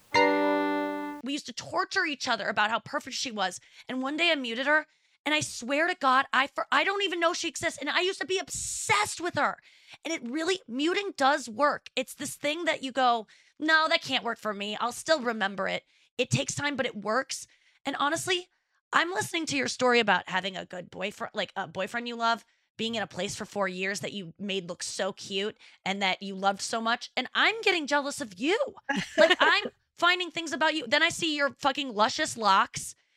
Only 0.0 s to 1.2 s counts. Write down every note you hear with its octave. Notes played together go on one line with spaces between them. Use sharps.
G3 D4 B4 A#5 C7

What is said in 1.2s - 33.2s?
We used to torture each other about how perfect she was. And one day I muted her, and I swear to God, I for I don't even know she exists. And I used to be obsessed with her. And it really muting does work. It's this thing that you go, no, that can't work for me. I'll still remember it. It takes time, but it works. And honestly, I'm listening to your story about having a good boyfriend, like a boyfriend you love, being in a place for four years that you made look so cute and that you loved so much. And I'm getting jealous of you. Like I'm finding things about you. Then I see your fucking luscious locks